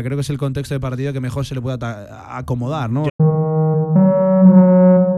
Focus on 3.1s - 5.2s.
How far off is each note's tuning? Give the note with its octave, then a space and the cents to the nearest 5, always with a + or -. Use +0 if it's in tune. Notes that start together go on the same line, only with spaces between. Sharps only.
D#3 +15
F#3 +30
F#3 -20